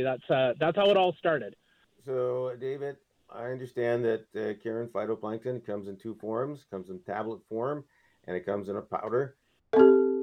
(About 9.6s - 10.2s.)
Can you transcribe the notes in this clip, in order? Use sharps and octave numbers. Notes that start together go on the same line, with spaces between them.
C4 G4 A4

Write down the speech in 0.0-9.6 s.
That's uh, that's how it all started. So, David, I understand that uh, Karen phytoplankton comes in two forms, comes in tablet form, and it comes in a powder.